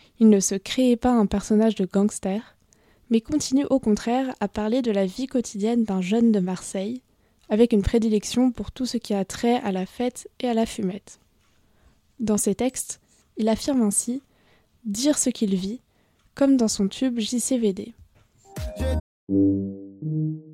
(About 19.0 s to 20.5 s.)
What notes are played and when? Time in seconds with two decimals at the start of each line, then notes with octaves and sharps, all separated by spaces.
19.29 G2
20.02 D#3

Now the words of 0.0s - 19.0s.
il ne se crée pas un personnage de gangster, mais continue au contraire à parler de la vie quotidienne d'un jeune de Marseille, avec une prédilection pour tout ce qui a trait à la fête et à la fumette. Dans ses textes, il affirme ainsi dire ce qu'il vit, comme dans son tube JCVD. Je